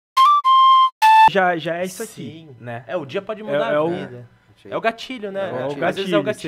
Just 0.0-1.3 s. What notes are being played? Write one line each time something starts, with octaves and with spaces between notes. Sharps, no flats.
C6
D6
C6
A5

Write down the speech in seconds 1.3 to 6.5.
já, já é isso aqui, Sim. né? É, o dia pode mudar É- é a o- vida. É o gatilho, né? É o É o gatilho. Às vezes é o gatilho.